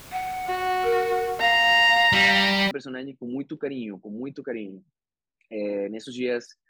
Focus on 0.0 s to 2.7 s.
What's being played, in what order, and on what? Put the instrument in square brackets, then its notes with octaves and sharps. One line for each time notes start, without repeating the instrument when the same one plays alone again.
[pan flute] F#5
[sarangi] F#4
[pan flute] A#4
[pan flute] F5 [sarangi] A#5
[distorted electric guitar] G3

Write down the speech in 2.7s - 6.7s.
personagem com muito carinho, com muito carinho. É, nesses dias